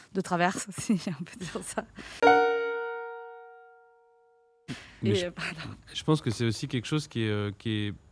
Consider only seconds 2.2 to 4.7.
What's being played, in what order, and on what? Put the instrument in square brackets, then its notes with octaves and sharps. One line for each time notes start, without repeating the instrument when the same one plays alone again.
[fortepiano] A#4 F#5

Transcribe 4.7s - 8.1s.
Et, je, je, pense que c'est aussi quelque chose qui est, qui est